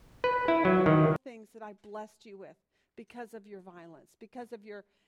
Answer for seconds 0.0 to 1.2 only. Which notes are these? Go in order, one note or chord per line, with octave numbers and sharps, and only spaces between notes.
B4
E4
F#3
D#3